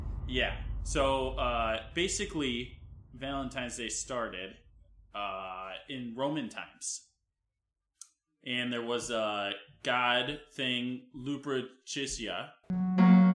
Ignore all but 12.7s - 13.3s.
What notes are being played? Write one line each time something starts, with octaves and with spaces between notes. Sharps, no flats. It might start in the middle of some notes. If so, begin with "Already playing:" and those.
Already playing: F#3
F#3 A#3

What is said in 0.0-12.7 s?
Yeah. So uh, basically, Valentine's Day started uh, in Roman times, and there was a god thing, Lupercalia.